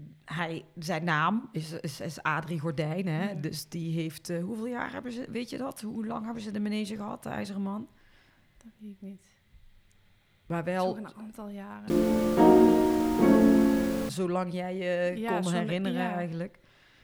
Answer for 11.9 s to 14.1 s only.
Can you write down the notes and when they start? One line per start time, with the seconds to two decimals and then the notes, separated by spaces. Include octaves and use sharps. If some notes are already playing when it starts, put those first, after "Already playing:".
Already playing: F3 A3 D4
12.37 F#3 A#3 D#4
13.19 F3 A3 C#4